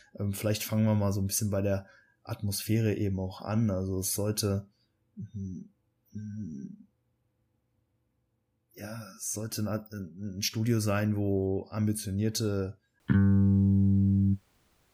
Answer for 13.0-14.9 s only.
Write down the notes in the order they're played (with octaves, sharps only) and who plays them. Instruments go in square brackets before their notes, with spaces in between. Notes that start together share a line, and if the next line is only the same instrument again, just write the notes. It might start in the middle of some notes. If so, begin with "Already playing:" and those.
[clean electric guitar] C2 G2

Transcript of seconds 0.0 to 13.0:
Ähm, vielleicht fangen wir mal so ein bisschen bei der Atmosphäre eben auch an. Also es sollte ja, es sollte ein, Studio sein, wo ambitionierte